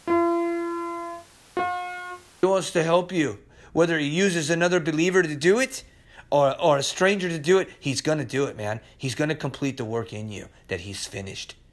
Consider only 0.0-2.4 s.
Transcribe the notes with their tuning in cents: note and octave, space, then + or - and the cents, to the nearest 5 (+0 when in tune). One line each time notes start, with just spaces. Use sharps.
F4 -45
F4 +45